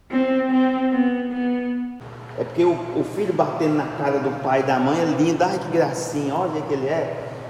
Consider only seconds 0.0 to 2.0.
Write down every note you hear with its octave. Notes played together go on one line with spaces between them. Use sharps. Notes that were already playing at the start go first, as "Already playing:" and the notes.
C4
C4
B3
B3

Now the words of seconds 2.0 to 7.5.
É porque o, o filho batendo na cara do pai e da mãe é lindo, ai que gracinha, olha que ele é.